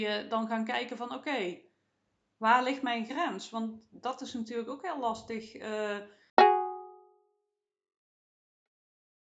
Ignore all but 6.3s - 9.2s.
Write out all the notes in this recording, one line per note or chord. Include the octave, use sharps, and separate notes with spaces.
F#4 G#4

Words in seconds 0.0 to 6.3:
je dan gaan kijken van oké, waar ligt mijn grens? Want dat is natuurlijk ook heel lastig uh,